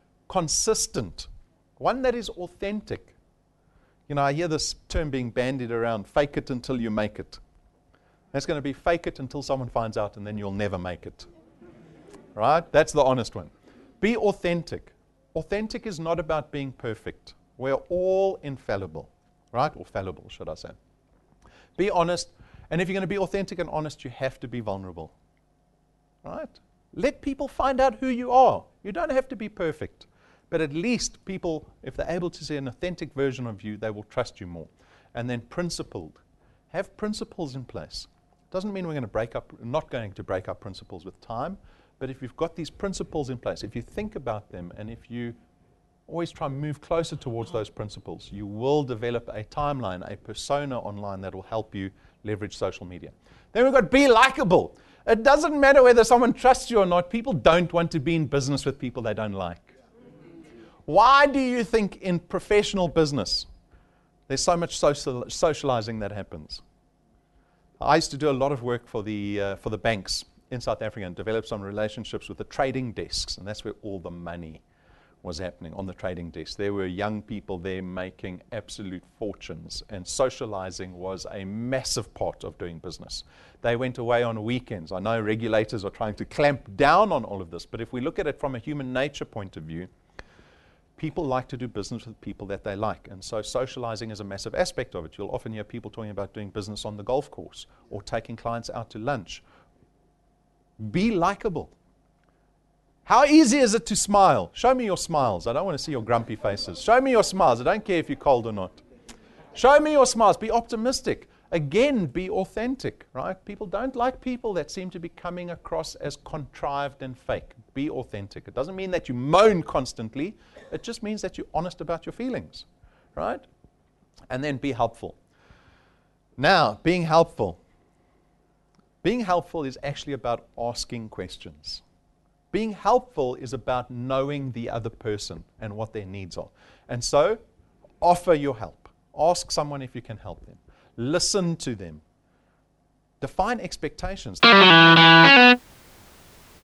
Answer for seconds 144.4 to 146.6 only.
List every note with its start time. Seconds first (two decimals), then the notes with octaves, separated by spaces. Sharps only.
144.44 A#3
144.52 G3
144.61 F#3
144.70 E3
144.97 E3
145.24 C#4
145.36 B3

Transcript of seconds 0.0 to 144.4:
consistent, one that is authentic. You know, I hear this term being bandied around fake it until you make it. That's going to be fake it until someone finds out, and then you'll never make it. Right? That's the honest one. Be authentic. Authentic is not about being perfect. We're all infallible, right? Or fallible, should I say. Be honest. And if you're going to be authentic and honest, you have to be vulnerable. Right? Let people find out who you are. You don't have to be perfect. But at least people, if they're able to see an authentic version of you, they will trust you more. And then principled. Have principles in place. Doesn't mean we're going to break up, not going to break up principles with time, but if you've got these principles in place, if you think about them, and if you always try and move closer towards those principles, you will develop a timeline, a persona online that will help you leverage social media. Then we've got be likable. It doesn't matter whether someone trusts you or not, people don't want to be in business with people they don't like. Why do you think in professional business there's so much social, socializing that happens? I used to do a lot of work for the, uh, for the banks in South Africa and develop some relationships with the trading desks, and that's where all the money was happening on the trading desk. There were young people there making absolute fortunes, and socializing was a massive part of doing business. They went away on weekends. I know regulators are trying to clamp down on all of this, but if we look at it from a human nature point of view, people like to do business with people that they like. And so socializing is a massive aspect of it. You'll often hear people talking about doing business on the golf course or taking clients out to lunch. Be likable. How easy is it to smile? Show me your smiles. I don't want to see your grumpy faces. Show me your smiles. I don't care if you're cold or not. Show me your smiles. Be optimistic. Again, be authentic, right? People don't like people that seem to be coming across as contrived and fake. Be authentic. It doesn't mean that you moan constantly, it just means that you're honest about your feelings, right? And then be helpful. Now, being helpful. Being helpful is actually about asking questions. Being helpful is about knowing the other person and what their needs are. And so, offer your help. Ask someone if you can help them. Listen to them. Define expectations.